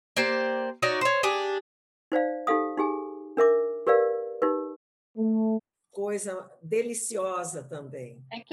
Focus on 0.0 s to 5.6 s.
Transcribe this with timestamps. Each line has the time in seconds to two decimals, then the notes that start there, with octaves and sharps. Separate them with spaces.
0.17 A#3 G4 C5 D5
0.82 D#4 F#4 C#5 D5
1.01 C5 C#5
1.23 D4 G4 G#4
2.12 D#4 C5 D5 F5
2.47 D#4 G4 A4 F5 D#6
2.78 D#4 G4 G#4 G#5
3.37 D4 A#4 E5 D6
3.87 G4 A#4 B4 D5 F5
4.42 D#4 G4 B4
5.17 A3